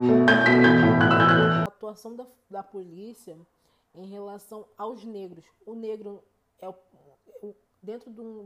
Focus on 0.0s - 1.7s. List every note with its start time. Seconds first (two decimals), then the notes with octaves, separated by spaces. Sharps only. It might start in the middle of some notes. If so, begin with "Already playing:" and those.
Already playing: B2
0.09 A3
0.27 A3 G6
0.46 B2 B6
0.64 E3 G6
0.83 A2
1.01 A2 F#6
1.11 E6
1.19 E3 G6
1.29 F#6
1.38 A3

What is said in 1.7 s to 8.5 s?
atuação da, da polícia em relação aos negros. O negro é o, o dentro de, um,